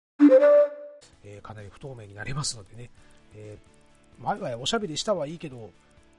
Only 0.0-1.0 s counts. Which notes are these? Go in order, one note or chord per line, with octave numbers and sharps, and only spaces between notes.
D4
C5
D5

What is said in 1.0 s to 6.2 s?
えー、かなり不透明になりますのでね、えー、ワイワイおしゃべりしたはいいけど、